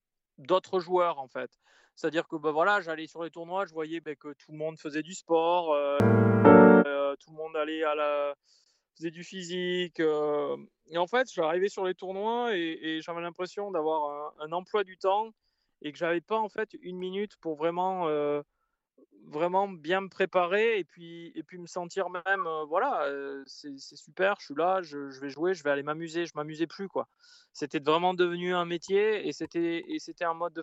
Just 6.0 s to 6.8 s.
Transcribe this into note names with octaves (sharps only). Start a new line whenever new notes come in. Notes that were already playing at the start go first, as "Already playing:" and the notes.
Already playing: A2 G3 A#3
F#3 A#3 D4 A4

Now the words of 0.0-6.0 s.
d'autres joueurs en fait. C'est-à-dire que bah, voilà, j'allais sur les tournois, je voyais bah, que tout le monde faisait du sport,